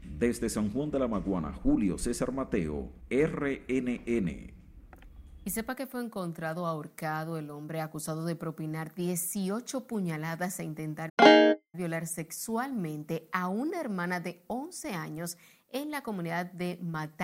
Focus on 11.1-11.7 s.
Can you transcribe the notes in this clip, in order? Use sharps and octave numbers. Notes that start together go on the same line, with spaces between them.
A#3 D#4 G#4